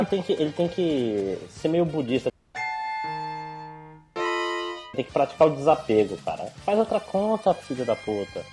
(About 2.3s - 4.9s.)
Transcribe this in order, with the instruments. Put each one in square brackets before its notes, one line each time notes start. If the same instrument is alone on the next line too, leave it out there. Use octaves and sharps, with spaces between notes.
[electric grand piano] F#5 A6 C7 [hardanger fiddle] A5
[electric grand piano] D#3
[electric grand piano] F4 A4 [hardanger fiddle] D#5 B5